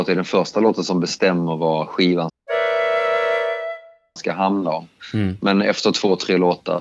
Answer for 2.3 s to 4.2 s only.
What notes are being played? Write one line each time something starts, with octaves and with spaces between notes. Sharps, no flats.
A#4 B4 C#5 D5 E5